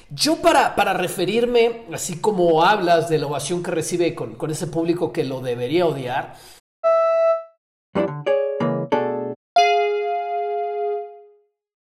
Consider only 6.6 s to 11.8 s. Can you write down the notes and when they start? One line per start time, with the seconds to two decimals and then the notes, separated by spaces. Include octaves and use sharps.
6.83 E5
7.95 F2 G3 C#4 D4 E4
8.08 D3
8.26 G#4 C#5 D5
8.60 C#3 E3 G#3 A#3
8.92 B2 A3 D4 G#4 A4
9.56 G#4 F5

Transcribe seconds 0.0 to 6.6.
Yo para, para referirme, así como hablas de la ovación que recibe con, con ese público que lo debería odiar,